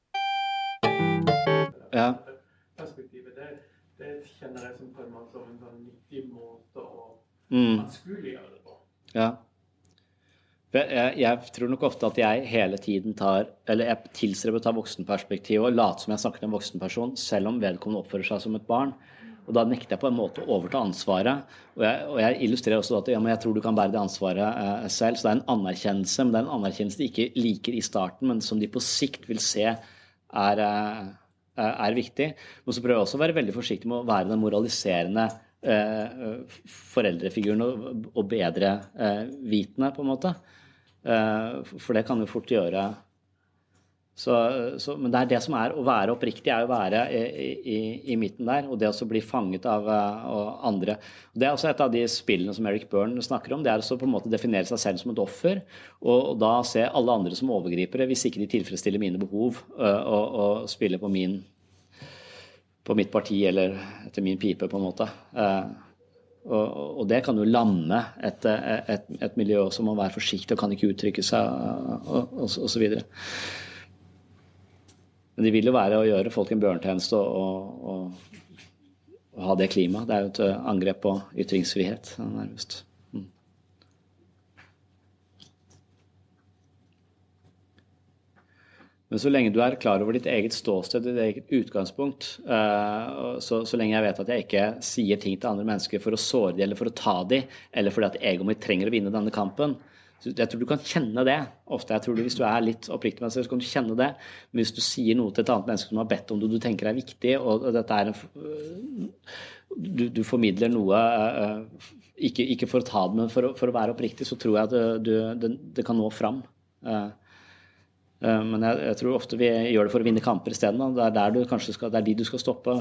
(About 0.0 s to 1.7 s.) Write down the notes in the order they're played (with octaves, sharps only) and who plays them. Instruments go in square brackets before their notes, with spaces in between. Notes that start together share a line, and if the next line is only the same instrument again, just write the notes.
[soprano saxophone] G5
[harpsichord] A2 D5 G#5 [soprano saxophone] G4
[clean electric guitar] G2 E3
[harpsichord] D3 [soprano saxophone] F5
[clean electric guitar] D#3 G4 A4 [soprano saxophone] C#4